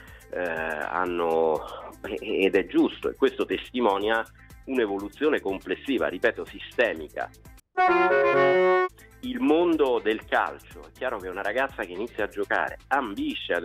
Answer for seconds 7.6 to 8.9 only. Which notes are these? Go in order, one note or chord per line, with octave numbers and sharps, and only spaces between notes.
F#4
F#3 F4
C#3 F#4
F4
C#3 F#4
F#3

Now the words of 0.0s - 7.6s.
eh, hanno, ed è giusto, e questo testimonia un'evoluzione complessiva, ripeto, sistemica